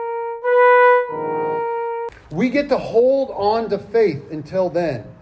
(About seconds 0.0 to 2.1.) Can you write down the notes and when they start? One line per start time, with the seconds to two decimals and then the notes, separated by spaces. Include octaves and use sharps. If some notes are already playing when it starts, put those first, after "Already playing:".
Already playing: A#4
0.44 B4
1.09 A#1 G#2 D#3 A#4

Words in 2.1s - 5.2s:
We get to hold on to faith until then.